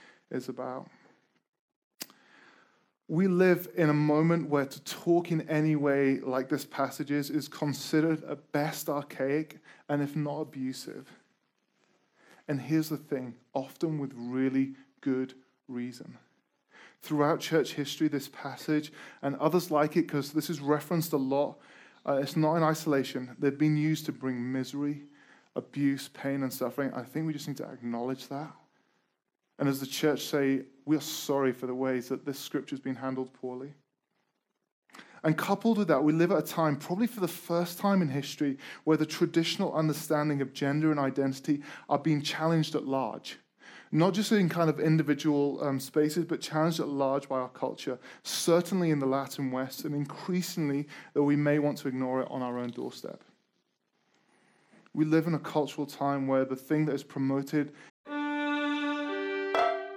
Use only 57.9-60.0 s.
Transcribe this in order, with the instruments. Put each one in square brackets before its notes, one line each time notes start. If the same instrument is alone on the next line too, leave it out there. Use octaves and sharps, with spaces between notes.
[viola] D4 D5
[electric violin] G4
[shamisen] E5 F5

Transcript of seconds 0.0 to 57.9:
is about. We live in a moment where to talk in any way like this passage is, is considered at best archaic and if not abusive. And here's the thing often with really good reason. Throughout church history, this passage and others like it, because this is referenced a lot, uh, it's not in isolation. They've been used to bring misery, abuse, pain, and suffering. I think we just need to acknowledge that. And as the church say, we are sorry for the ways that this scripture has been handled poorly. And coupled with that, we live at a time, probably for the first time in history, where the traditional understanding of gender and identity are being challenged at large. Not just in kind of individual um, spaces, but challenged at large by our culture, certainly in the Latin West, and increasingly that we may want to ignore it on our own doorstep. We live in a cultural time where the thing that is promoted